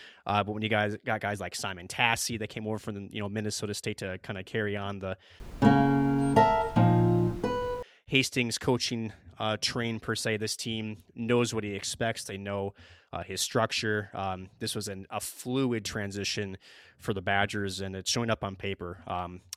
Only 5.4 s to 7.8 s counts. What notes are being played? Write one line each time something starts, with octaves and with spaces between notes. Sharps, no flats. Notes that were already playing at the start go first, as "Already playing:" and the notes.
C#3 A#3
A#4 E5 A5
A#2 F3 D#4
B4